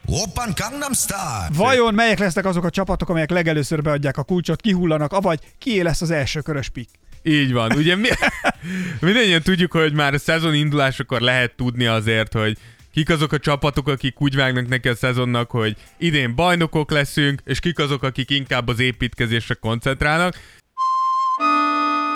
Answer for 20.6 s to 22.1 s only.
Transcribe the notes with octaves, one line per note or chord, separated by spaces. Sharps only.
C6
D4 E5 D#6